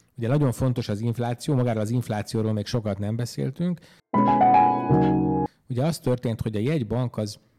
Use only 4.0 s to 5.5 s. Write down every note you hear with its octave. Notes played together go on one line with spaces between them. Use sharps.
B2 G#3 C#4 B5
G#5
F#5
G#5
D#2 C#3 F#3 D#4